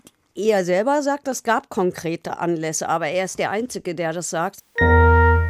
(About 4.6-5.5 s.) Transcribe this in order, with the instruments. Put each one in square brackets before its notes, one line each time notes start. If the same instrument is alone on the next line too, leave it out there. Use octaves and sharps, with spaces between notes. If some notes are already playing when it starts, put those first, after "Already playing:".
[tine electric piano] E2 A#6 [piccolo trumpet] A#4